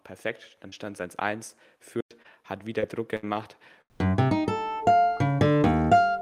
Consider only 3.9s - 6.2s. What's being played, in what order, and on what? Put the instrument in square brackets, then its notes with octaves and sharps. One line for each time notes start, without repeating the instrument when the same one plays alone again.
[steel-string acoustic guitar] F#2
C3
D#4
A4
F5
C#3
D3
D#2
F5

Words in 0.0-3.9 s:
Perfekt, dann stand es 1-1. Fürth hat wieder Druck gemacht